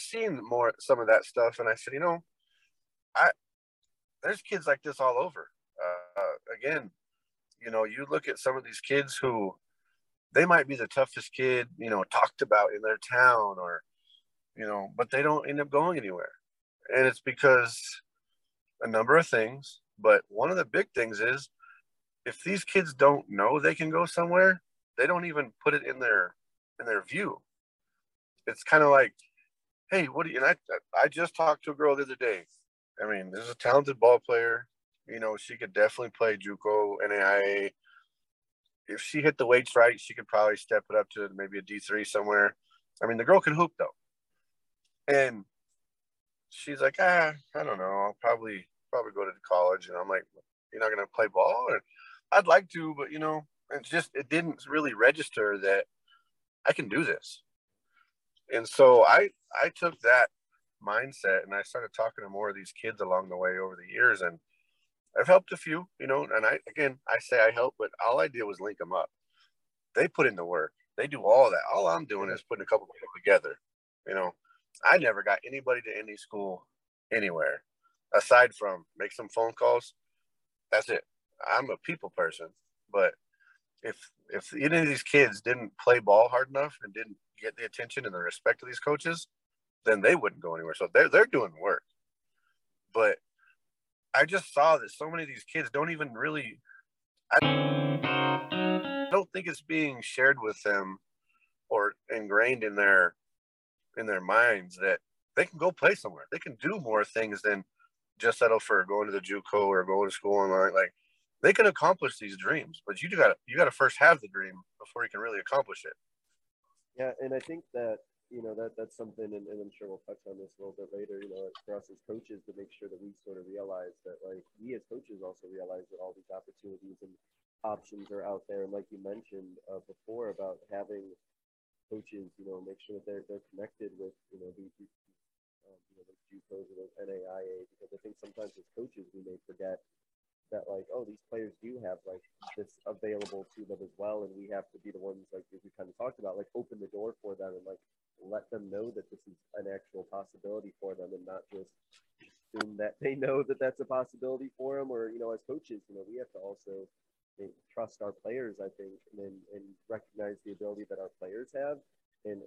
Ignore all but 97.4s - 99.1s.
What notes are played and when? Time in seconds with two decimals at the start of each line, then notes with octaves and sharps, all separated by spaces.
97.42 D3 E3 C4 C#4
98.03 C#3 D#4 F#4 A#4 C5
98.52 F#3 D#4
98.85 C#4